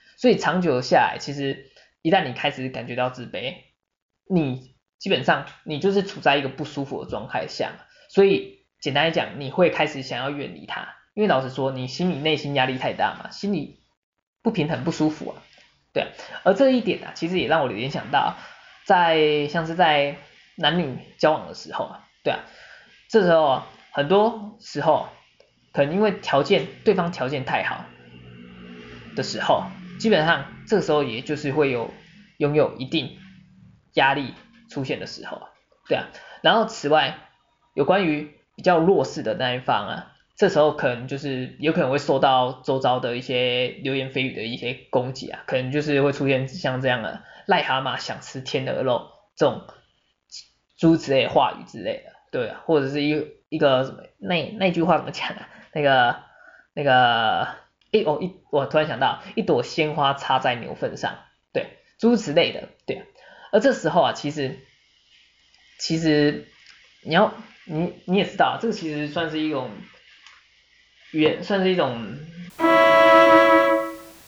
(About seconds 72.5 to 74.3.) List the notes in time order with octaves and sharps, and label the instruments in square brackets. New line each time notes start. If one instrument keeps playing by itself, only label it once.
[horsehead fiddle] E4 C#5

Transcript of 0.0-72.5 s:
所以长久下来，其实一旦你开始感觉到自卑，你基本上你就是处在一个不舒服的状态下，所以简单来讲，你会开始想要远离他，因为老实说，你心里内心压力太大嘛，心里不平衡不舒服啊，对啊，而这一点啊，其实也让我联想到。在像是在男女交往的时候啊，对啊，这时候啊，很多时候可能因为条件，对方条件太好的时候，基本上这个时候也就是会有拥有一定压力出现的时候啊，对啊，然后此外有关于比较弱势的那一方啊，这时候可能就是有可能会受到周遭的一些流言蜚语的一些攻击啊，可能就是会出现像这样的。癞蛤蟆想吃天鹅肉，这种诸之类的话语之类的，对啊，或者是一一个什么那那句话怎么讲啊？那个那个，哎哦一，我突然想到，一朵鲜花插在牛粪上，对，诸此类的，对。而这时候啊，其实其实你要你你也知道，这个其实算是一种语言，算是一种